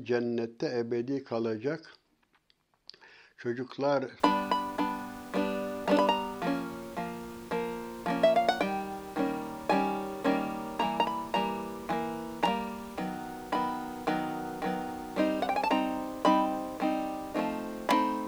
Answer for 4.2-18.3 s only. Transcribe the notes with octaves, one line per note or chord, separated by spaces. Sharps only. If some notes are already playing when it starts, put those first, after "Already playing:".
G3 B3 D4 B5
B5
G3 B3 D4 B5
G3 B3 D4
G3 B3 D4 A#5
B5
A#5
F3 A#3 C#4
F3 A#3
F3 A#3
F3 A#3 C#4
E5
F5
F#5
D#3 G3 G5
D#3 G3 A#3 C#4
D#3 G3 C#4 G#5
D#3 G3 A#3 C#4
E3 G3 A#3 A#5
A#5
B5
E3 G3 A#3 A#5
E3 G3 A#3
E3 G3 A#3 A#5
D#3 F#3 B3
D#3 F#3 B3 B5
D#3 F#3 B3
D#3 F#3 B3
G3 C4 D#4
F#5
G5
G#5
A5
G3 C4 D#4 A#5
G3 C4 D#4 B5
G3 C4 D#4
F3 A3 C4 D#4
F3 A3 C4 D#4 B5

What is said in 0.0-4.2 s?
cennette ebedi kalacak çocuklar